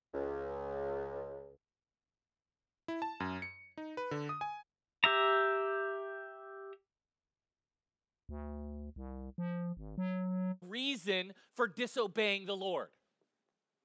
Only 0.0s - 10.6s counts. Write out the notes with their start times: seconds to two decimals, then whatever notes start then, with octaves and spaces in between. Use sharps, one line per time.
0.13 C#2
2.88 E4
3.02 A5
3.20 F#2
3.42 C#7
3.77 D#4
3.97 B4
4.11 D3
4.29 D#6
4.41 G#5
5.04 G4 E5 A#5
8.29 D2
8.96 C2
9.38 F3
9.77 G#1
9.98 F#3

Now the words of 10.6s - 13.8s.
reason for disobeying the Lord.